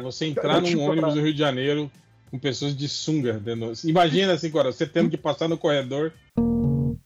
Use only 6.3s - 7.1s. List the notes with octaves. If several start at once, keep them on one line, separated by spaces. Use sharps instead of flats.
E1 A#3
C#3